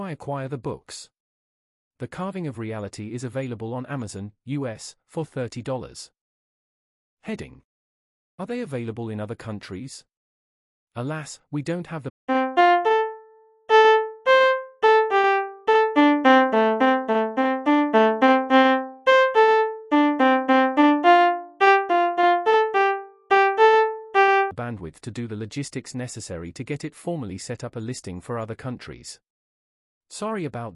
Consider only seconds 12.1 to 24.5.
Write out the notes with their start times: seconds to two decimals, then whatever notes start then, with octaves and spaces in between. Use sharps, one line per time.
12.29 C4
12.57 F4
12.85 A4
13.71 A4
14.27 C5
14.83 A4
15.11 G4
15.68 A4
15.96 D4
16.25 C4
16.53 A3
16.80 C4
17.08 A3
17.37 C4
17.66 D4
17.94 A3
18.22 C4
18.51 C4
19.07 C5
19.35 A4
19.92 D4
20.19 C4
20.49 C4
20.77 D4
21.04 F4
21.61 G4
21.90 F4
22.18 F4
22.46 A4
22.74 G4
23.31 G4
23.58 A4
24.15 G4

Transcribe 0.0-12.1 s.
I acquire the books? The Carving of Reality is available on Amazon, US, for $30. Heading Are they available in other countries? Alas, we don't have the